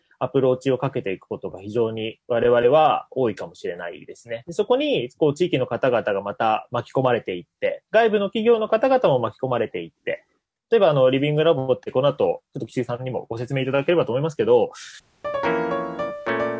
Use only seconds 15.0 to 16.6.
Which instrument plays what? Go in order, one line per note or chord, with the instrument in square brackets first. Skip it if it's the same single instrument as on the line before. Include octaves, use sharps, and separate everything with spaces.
[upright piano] D5
C#5
[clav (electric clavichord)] F2 E3 A#3 C#4 E4 [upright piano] A#4
[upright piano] C#5
D5
[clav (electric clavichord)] A#2 A3 C#4 [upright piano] C#5
[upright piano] D5